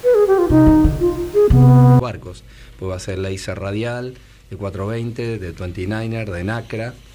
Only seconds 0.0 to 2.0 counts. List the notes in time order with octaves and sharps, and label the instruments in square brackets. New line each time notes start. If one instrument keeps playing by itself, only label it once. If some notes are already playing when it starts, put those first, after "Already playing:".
[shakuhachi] B4
G#4
G4
F4
[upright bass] C3 [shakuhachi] D#4
[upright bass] D3
D3
[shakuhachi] F4
G#4
[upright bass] C3 [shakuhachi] B3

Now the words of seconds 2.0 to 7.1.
barcos. Pues va a ser la ISA Radial, de 420, de 29er, de NACRA,